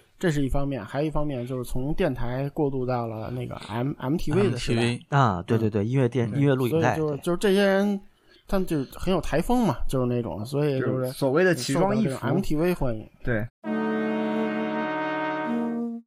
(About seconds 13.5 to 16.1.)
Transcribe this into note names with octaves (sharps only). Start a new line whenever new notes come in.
D3 F#3 A3 D#4
A#3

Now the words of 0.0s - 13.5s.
这是一方面，还有一方面就是从电台过渡到了那个 M M T V 的时代。啊，对对对，音乐电音乐录影带，就是就是这些人，他们就是很有台风嘛，就是那种，所以就是所谓的奇装异服，M T V 欢迎，对。